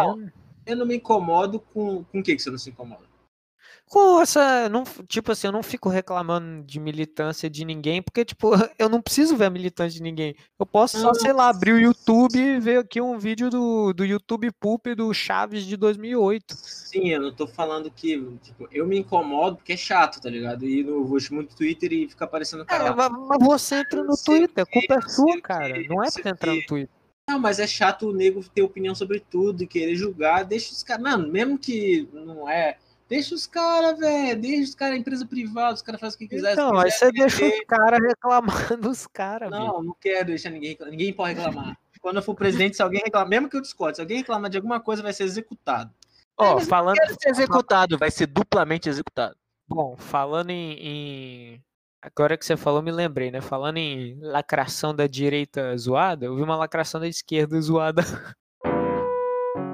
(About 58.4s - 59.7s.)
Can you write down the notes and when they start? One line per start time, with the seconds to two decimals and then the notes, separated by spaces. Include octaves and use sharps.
58.64 E2 C#3 E3 G3 A#3 B4
59.55 C#3 F#3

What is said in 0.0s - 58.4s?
Não, eu não me incomodo com. Com o que, que você não se incomoda? Com essa. Não, tipo assim, eu não fico reclamando de militância de ninguém, porque, tipo, eu não preciso ver a militância de ninguém. Eu posso só, sei lá, abrir o YouTube e ver aqui um vídeo do, do YouTube Poop do Chaves de 2008. Sim, eu não tô falando que, tipo, eu me incomodo porque é chato, tá ligado? E eu vou muito Twitter e fica aparecendo cara. É, mas você entra no Twitter, a culpa é sua, cara. Não é pra você entrar no Twitter. Não, mas é chato o nego ter opinião sobre tudo e querer julgar. Deixa os caras. Mano, mesmo que não é Deixa os caras, velho. Deixa os caras, empresa privada, os caras fazem o que quiser. Então, aí você deixa os caras reclamando dos caras, Não, véio. não quero deixar ninguém Ninguém pode reclamar. Quando eu for presidente, se alguém reclamar, mesmo que eu discorde, se alguém reclamar de alguma coisa, vai ser executado. Ó, oh, falando. ser executado, vai ser duplamente executado. Bom, falando em, em. Agora que você falou, me lembrei, né? Falando em lacração da direita zoada, eu vi uma lacração da esquerda zoada